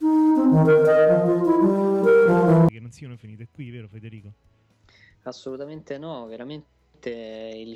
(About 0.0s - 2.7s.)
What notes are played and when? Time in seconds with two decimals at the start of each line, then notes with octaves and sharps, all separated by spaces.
0.01 D#4
0.36 C4
0.51 D#3
0.66 A#4
0.86 D#5
1.08 F3
1.26 F4
1.45 E4
1.61 G3
2.04 A#4
2.27 F3
2.46 E3